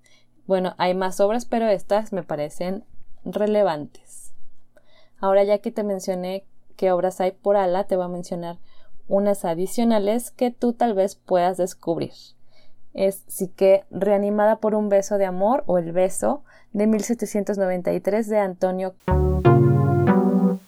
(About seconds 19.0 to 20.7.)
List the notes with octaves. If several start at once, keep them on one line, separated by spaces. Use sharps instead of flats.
D2 F#3
G2 A#2 C#3 F4
F#3 G3 B3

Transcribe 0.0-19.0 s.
Bueno, hay más obras, pero estas me parecen relevantes. Ahora ya que te mencioné qué obras hay por ala, te voy a mencionar unas adicionales que tú tal vez puedas descubrir. Es que reanimada por un beso de amor o el beso de 1793 de Antonio